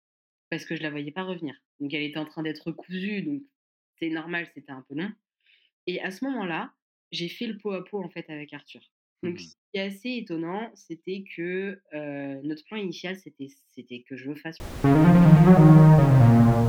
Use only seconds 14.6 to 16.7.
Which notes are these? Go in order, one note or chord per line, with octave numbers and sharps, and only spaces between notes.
C#3
D#3
F3
F3
D#3
F3
F#3
D#3
C#3
C3
A#2